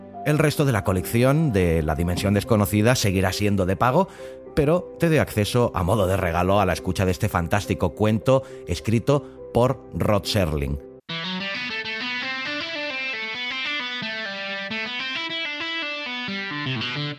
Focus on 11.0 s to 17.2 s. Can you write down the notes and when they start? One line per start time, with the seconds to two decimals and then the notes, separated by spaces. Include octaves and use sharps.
11.10 E3
11.24 F#3
11.40 G3
11.55 B3
11.70 A3
11.85 A3
12.00 B3
12.22 C4
12.45 D4
12.60 E4
12.75 D4
12.90 C4
13.13 A3
13.35 B3
13.50 C4
13.65 D4
13.80 B3
14.02 A3
14.25 G3
14.71 A3
14.85 B3
15.00 C4
15.16 E4
15.30 E4
15.46 D4
15.61 E4
15.83 D4
16.06 B3
16.28 G3
16.51 D3
16.66 C3
16.76 A2
16.81 B2
16.96 D3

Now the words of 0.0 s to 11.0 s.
El resto de la colección de La Dimensión Desconocida seguirá siendo de pago, pero te doy acceso a modo de regalo a la escucha de este fantástico cuento escrito por Rod Serling.